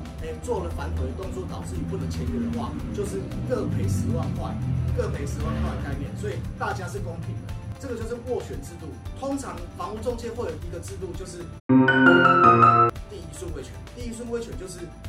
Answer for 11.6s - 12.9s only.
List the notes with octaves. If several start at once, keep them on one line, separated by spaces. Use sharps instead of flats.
C3
F#6
F3 F6
E6
A#2 D#6
E6